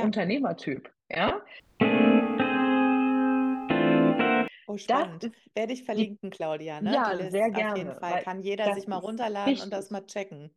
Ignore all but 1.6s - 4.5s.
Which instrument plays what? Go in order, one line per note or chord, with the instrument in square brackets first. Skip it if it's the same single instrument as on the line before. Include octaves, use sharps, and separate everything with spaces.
[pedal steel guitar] A3 A#3 C4 D4 G#4
C4 G#4 C5
E3 A3 C4 D4 F4
A#3 A#4 C5 E5 F#5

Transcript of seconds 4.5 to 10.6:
Oh, das spannend. ist Werde ich verlinken, Claudia, ne? Ja, sehr List auf jeden gerne, Fall. Kann jeder das sich mal runterladen und das mal checken.